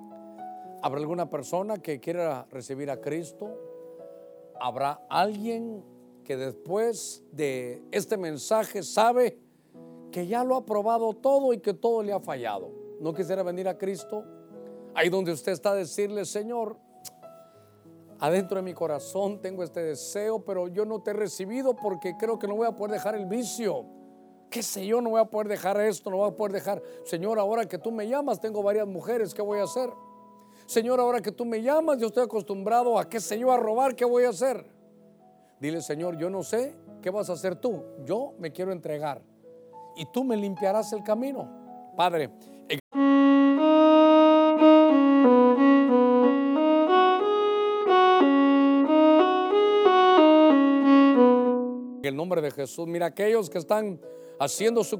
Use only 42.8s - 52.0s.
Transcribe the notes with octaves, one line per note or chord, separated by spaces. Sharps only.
C#4
D#4
D#4
C#4
B3
C#4
B3
C#4
D#4
F#4
G#4
F#4
C#4
D#4
F#4
G#4
F#4
D#4
C#4
C#4
B3